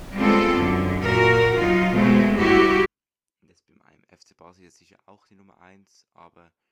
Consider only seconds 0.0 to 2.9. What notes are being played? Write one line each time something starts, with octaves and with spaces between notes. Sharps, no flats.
G3 G#3 B3 C4 F4 A4
F#2 D3
A#2 F#4 A#4
F3 F#3 D#4 F4
B2 G#3 A3 C4
G2 E4 F#4 G4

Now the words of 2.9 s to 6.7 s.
Jetzt beim FC Basel ist sicher auch die Nummer 1, aber